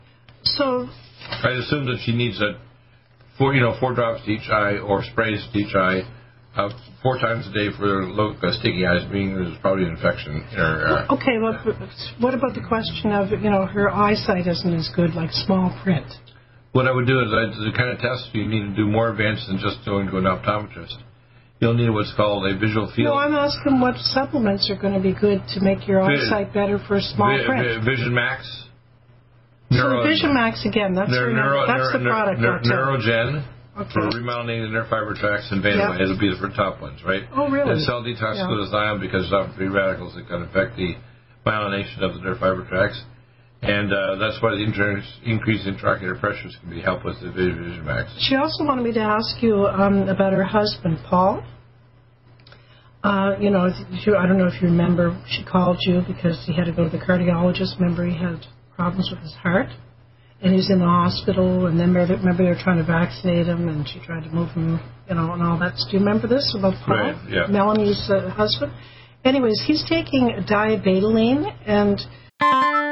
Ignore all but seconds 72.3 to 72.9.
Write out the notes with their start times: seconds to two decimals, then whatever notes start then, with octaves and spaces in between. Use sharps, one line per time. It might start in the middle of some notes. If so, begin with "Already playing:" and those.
72.41 D4 C6
72.52 C4
72.62 D4
72.72 E6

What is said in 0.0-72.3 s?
So, I'd assume that she needs a four, you know, four drops to each eye or sprays to each eye, uh, four times a day for low, uh, sticky eyes, being there's probably an infection in her. Uh, okay, well, what about the question of, you know, her eyesight isn't as good, like small print? what I would do is, I'd, the kind of test you need to do more advanced than just going to an optometrist. You'll need what's called a visual field. No, I'm asking what supplements are going to be good to make your Vi- eyesight better for a small Vi- print. Vi- Vision Max. so Neuro- the Vision Max again, that's, Neuro- neuro- that's the product. neuro-. Neurogen for Okay. remodeling the nerve fiber tracts and Vanilla. Yeah. It'll be the for top ones, right? Oh, really? And cell detox Yeah. glutathione because it's often free radicals that can affect the myelination of the nerve fiber tracts. And uh, that's why the inter- in intraocular pressures can be helped with the Vision Max. She also wanted me to ask you um, about her husband, Paul. Uh, you know, you, I don't know if you remember, she called you because he had to go to the cardiologist. Remember, he had problems with his heart, and he's in the hospital. And then remember, remember they were trying to vaccinate him, and she tried to move him, you know, and all that. Do you remember this about Paul, Right, yeah. Melanie's uh, husband? Anyways, he's taking diabetoline, and